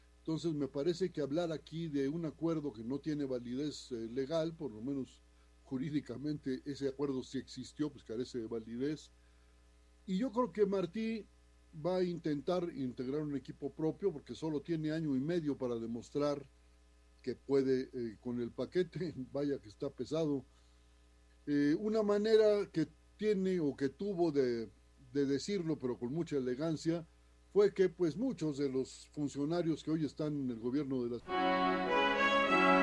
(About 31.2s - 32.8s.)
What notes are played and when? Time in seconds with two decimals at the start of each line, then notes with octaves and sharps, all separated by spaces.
31.29 F#3 C#4 E4 F#4
31.88 G#3 C#4 E4 B4
32.16 C#5
32.47 F#3 C#4 E4 E5